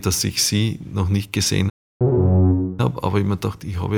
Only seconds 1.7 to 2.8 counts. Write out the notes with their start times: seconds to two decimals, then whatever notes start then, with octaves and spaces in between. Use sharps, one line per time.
2.01 B2
2.06 C#3
2.12 B2
2.17 F#2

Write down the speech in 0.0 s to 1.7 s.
dass ich sie noch nicht gesehen